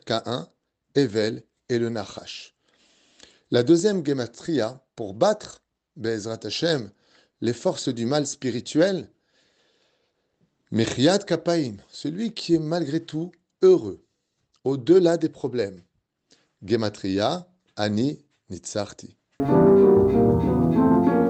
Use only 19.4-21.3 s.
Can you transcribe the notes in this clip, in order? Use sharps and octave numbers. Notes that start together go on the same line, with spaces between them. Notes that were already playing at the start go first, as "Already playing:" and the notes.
Already playing: C#3
E3 G3 B3 D4
G3
A#3 D#4 F#4
C2
A#2 G3 A#3 D#4
E2
C#3 F#3 B3
E3
A3 C4
F3
A#3 C#4